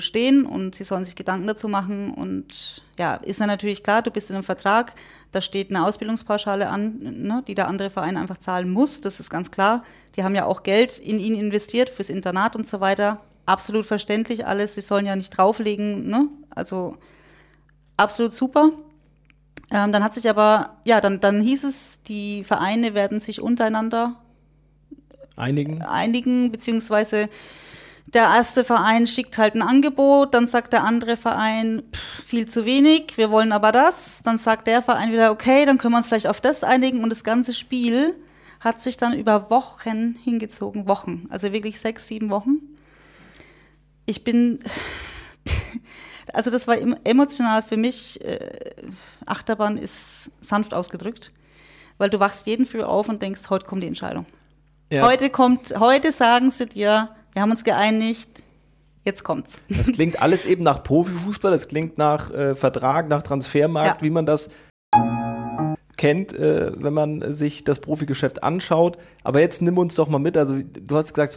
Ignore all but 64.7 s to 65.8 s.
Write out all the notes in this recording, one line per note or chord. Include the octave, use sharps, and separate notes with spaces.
B1 A#2 G#5
D#3